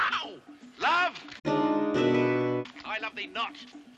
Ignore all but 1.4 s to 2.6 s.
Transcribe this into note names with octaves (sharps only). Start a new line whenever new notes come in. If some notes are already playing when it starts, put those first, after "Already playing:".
G#3 D4 D#4 F4
B2 D4 A#4 E5
B4